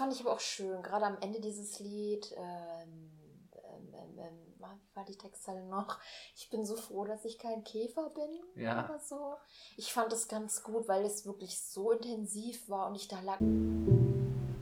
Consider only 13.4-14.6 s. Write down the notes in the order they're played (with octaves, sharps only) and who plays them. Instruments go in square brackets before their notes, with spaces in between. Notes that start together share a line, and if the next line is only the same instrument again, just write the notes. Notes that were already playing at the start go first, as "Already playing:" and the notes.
Already playing: [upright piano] E2 E3 A3
C2 A#2 G3